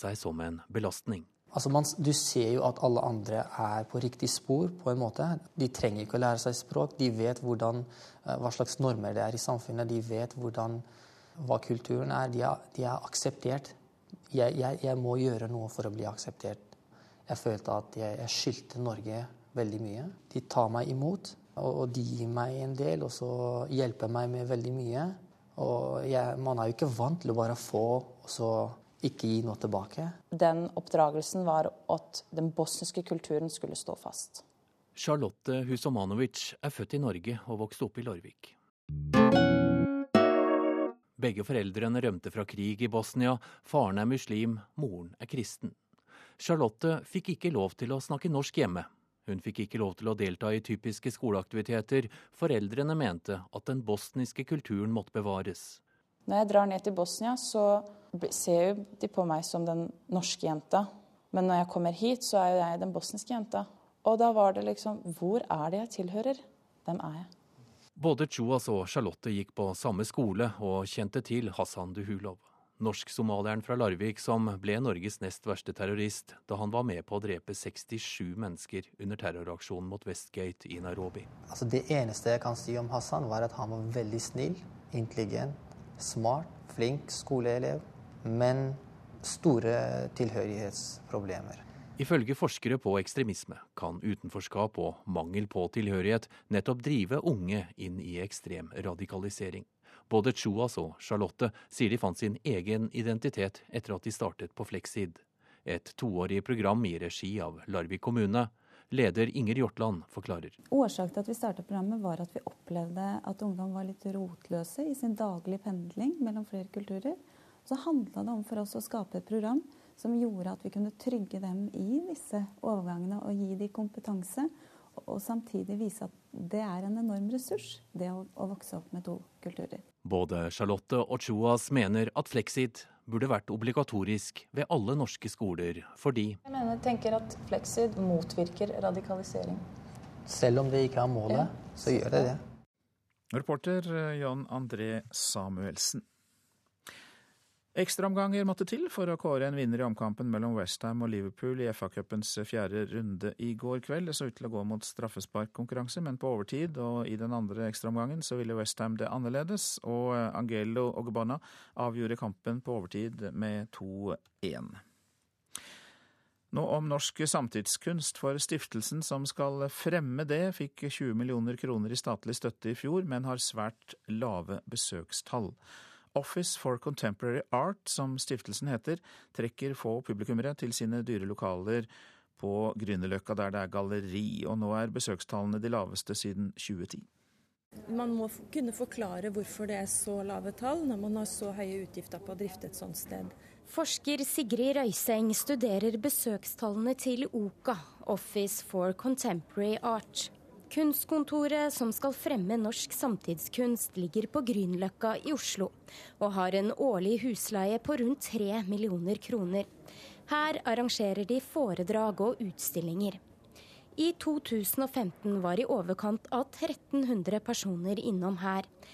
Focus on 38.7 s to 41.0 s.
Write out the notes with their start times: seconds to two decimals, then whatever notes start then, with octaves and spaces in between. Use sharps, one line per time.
38.89 D2
39.13 C3 A3
39.32 F2 B2 E3 C#4 F#5
40.15 A#3 D#4 F#4 C#5 E5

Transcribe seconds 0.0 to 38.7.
seg som en belastning. Altså man, du ser jo at alle andre er på riktig spor, på en måte. De trenger ikke å lære seg språk. De vet hvordan, eh, hva slags normer det er i samfunnet. De vet hvordan, hva kulturen er. De er, de er akseptert. Jeg, jeg, jeg, må gjøre noe for å bli akseptert. Jeg følte at jeg, jeg skyldte Norge veldig mye. De tar meg imot, og, og de gir meg en del, og så hjelper meg med veldig mye. Og man er jo ikke vant til å bare få, og så ikke gi noe tilbake. Den oppdragelsen var at den bosniske kulturen skulle stå fast. Charlotte Husomanovic er født i Norge og vokste opp i Larvik.